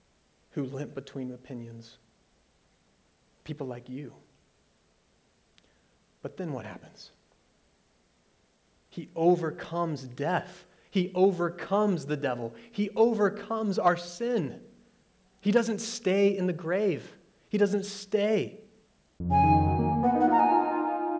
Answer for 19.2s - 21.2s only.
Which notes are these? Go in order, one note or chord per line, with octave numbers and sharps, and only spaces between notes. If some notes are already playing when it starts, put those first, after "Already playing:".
Already playing: F2
C#3 G#5
D#3
D#3
F#3
A#3
A#3
B3 F#5
D#4
F#5
F4
A#5
D#4 G#5
F4
D#4
F4
D#4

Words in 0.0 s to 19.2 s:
who limp between opinions, people like you. But then what happens? He overcomes death. He overcomes the devil. He overcomes our sin. He doesn't stay in the grave. He doesn't stay.